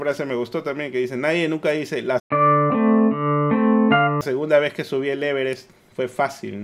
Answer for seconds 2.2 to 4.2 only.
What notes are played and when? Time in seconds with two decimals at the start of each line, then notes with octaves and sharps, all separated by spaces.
2.32 D3 D5
2.72 A3 C4
3.11 D3
3.51 A3 C4
3.91 D3 F5